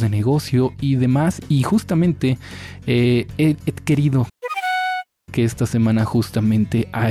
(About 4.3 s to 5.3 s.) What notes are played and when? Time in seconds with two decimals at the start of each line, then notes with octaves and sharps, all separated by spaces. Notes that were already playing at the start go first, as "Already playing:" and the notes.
4.43 B4
4.49 D#6
4.55 G5
4.62 F#5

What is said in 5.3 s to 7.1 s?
que esta semana justamente a